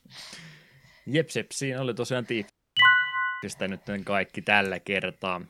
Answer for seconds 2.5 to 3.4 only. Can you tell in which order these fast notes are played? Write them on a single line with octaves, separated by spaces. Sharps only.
F#7 B6 C6 F#6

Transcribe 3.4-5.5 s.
nyt kaikki tällä kertaa.